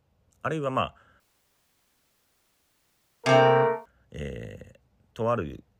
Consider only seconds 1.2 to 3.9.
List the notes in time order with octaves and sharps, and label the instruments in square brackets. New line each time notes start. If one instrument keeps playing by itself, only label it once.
[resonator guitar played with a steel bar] C3 C4 [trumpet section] A3 A#3 A#4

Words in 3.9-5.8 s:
えー、とある、